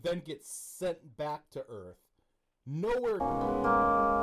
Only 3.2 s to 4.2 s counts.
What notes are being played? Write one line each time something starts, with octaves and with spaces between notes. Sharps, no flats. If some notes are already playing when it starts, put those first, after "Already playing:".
Already playing: B2 A#3 C#4 D#4
G#3
B3
G#3
G#3 A#3
G#3
G#3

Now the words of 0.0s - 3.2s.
then get sent back to Earth, nowhere